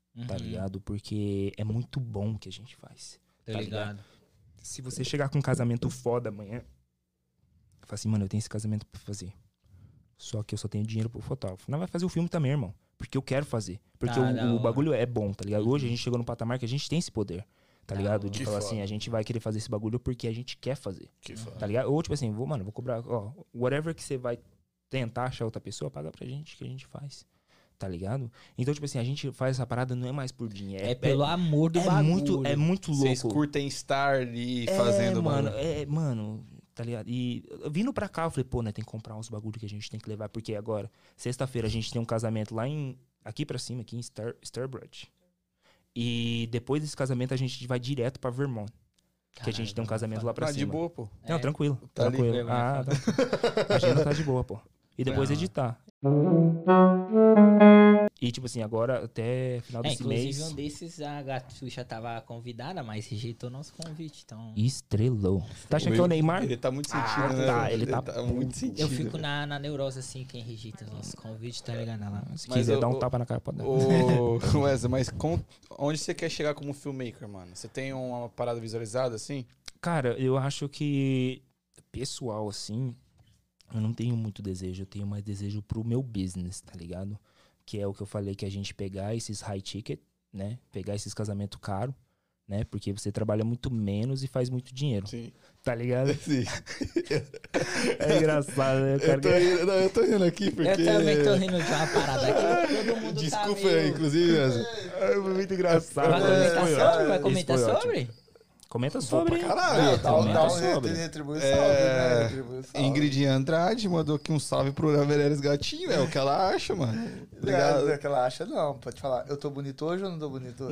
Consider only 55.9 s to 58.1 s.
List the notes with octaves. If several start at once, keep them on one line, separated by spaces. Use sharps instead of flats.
C#3
D3
F#3
E3
F#3
A3
G#3
G#3